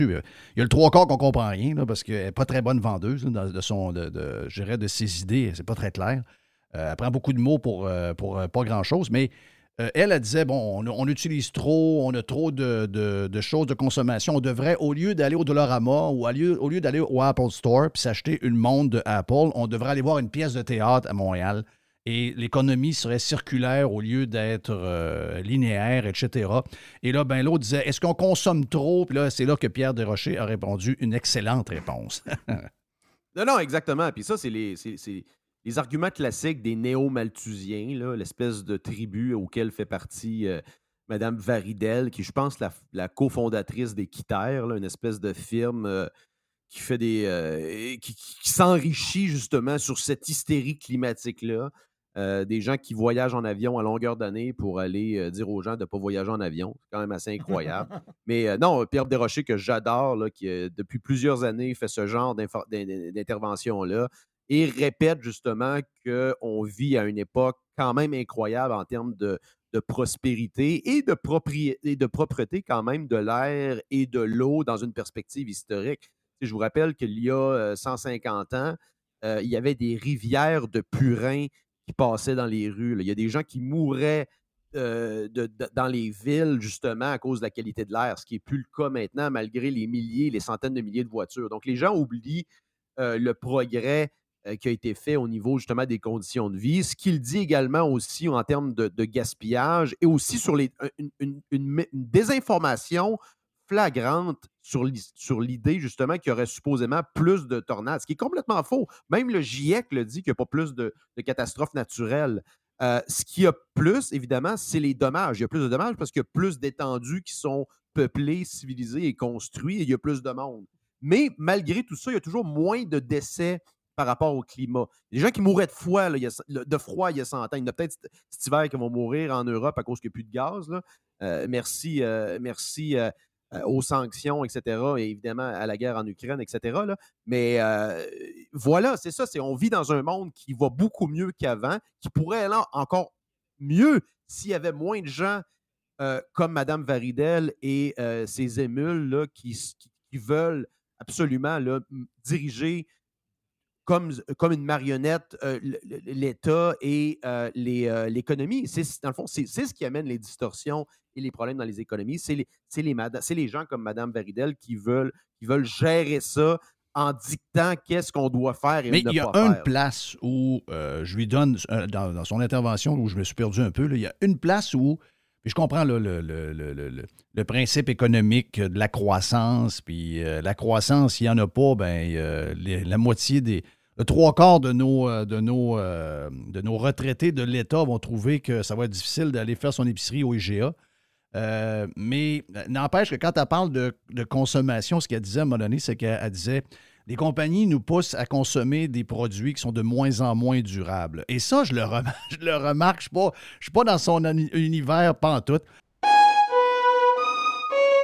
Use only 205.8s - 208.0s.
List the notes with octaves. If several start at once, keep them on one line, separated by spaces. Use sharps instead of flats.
G#5
B4
D#6
C#5